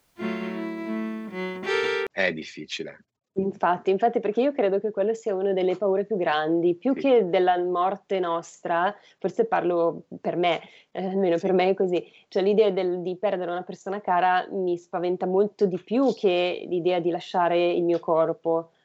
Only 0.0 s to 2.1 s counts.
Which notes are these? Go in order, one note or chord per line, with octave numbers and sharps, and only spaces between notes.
F#3 A3 F4
E4
A3
F#3
G4 A4 A#4